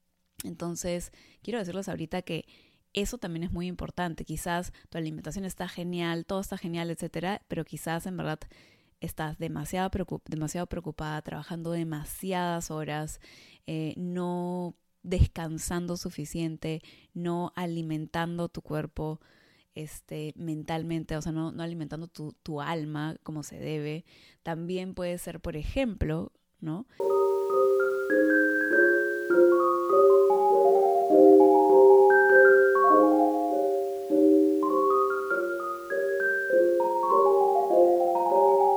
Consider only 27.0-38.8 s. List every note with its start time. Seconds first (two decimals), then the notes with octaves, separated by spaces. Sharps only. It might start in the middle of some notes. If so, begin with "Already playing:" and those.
Already playing: G4 A#4 C#5 A#5
27.10 D#6
27.50 G4 C5 D#6
27.80 F6
28.10 D#4 G#4 C5 G#6
28.30 G6
28.50 G6
28.61 G#6
28.70 F4 G#4 C#5 G6
29.30 F4 C5 F6
29.52 C#6
29.60 D#6
29.90 G4 C#5 D#6
30.10 C6
30.30 G#5
30.50 G4 A#4 C#5
30.65 F5
30.75 G5
30.79 F5
30.95 F5
31.10 D#4 G4 C5 D#5
31.25 F5
31.40 G#5
31.54 A#5
31.69 G4 C5 A#5
31.90 G#5
32.10 G6
32.30 G4 C5 G6
32.45 F6
32.75 C#6
32.84 F5
32.90 D#4 G#4 C5 D#5
33.03 G#5
33.12 G5
33.20 F5
33.50 G4 C#5
34.10 D#4 G4 C#5
34.63 C6
34.70 G4 C5 C#6
34.90 D#6
35.10 F6
35.31 F4 A#4 C#5 F6
35.60 D#6
35.90 G4 A#4 C#5 G#6
36.20 G6
36.50 F4 G#4 C5
36.80 A#5
37.03 C#6
37.10 G4 A#4 C#5 C6
37.26 G#5
37.41 G5
37.55 F5
37.70 F4 C5 D#5
37.85 F5
38.00 G5
38.15 A#5
38.26 G#5
38.30 G4 C#5 A#5
38.48 G#5
38.60 G5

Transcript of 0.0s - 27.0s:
Entonces, quiero decirles ahorita que eso también es muy importante. Quizás tu alimentación está genial, todo está genial, etcétera, pero quizás en verdad estás demasiado, demasiado preocupada, trabajando demasiadas horas, eh, no descansando suficiente, no alimentando tu cuerpo este, mentalmente, o sea, no, no alimentando tu, tu, alma como se debe. También puede ser, por ejemplo, ¿no?